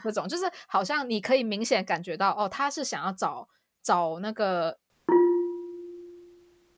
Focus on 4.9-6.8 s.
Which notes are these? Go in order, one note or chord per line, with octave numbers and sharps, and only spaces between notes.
E4 F4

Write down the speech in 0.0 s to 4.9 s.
这种就是好像你可以明显感觉到哦，他是想要找找那个。